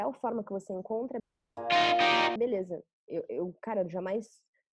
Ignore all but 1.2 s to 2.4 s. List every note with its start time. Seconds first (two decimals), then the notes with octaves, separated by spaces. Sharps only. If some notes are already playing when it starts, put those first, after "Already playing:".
1.57 A#2 A#3 G#4
1.72 D#4 F4
2.00 D#4 F#4 G4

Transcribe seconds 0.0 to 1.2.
a forma que você encontra,